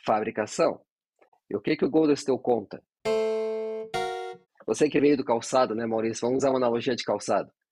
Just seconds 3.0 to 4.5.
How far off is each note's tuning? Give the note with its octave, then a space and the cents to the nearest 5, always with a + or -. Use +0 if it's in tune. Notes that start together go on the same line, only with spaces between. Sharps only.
A3 +0 C5 +5
F#4 +0 A#4 +0 F5 -10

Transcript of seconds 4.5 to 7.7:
Você que veio do calçado, né, Maurício? Vamos usar uma analogia de calçado.